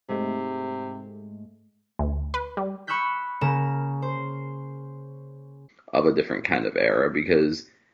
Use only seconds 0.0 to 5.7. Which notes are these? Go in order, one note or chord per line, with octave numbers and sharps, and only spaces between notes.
G#2 C3 G#3 A3
D2
B4
G3
B5 C#6 E6 F#6 G6 B6
C#3 A#3 A#5 E7
C5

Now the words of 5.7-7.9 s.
of a different kind of era because